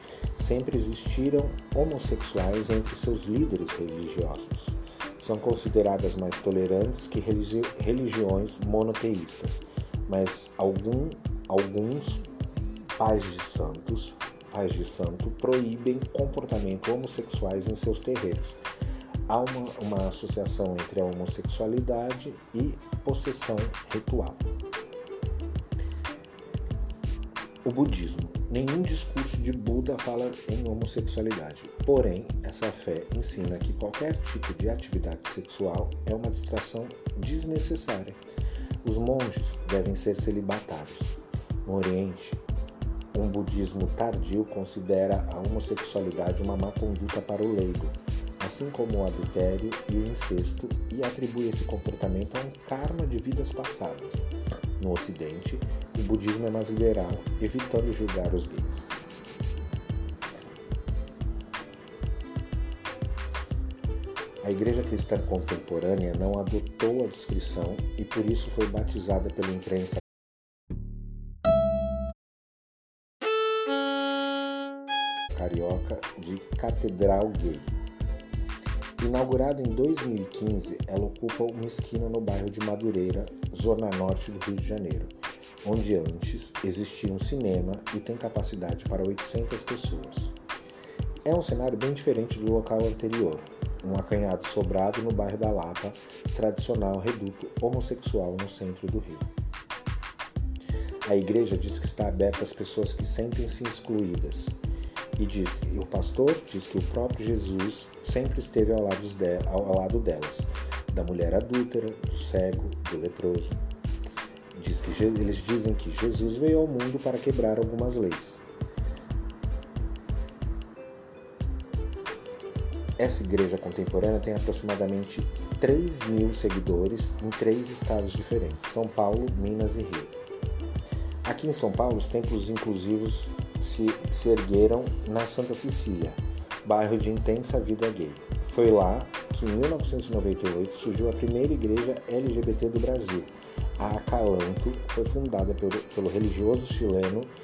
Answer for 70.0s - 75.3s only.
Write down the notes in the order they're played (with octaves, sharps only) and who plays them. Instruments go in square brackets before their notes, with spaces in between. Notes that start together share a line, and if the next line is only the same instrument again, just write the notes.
[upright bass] D1
[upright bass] C2 G#3 [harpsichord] E5
[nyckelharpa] A4
C#4
G#5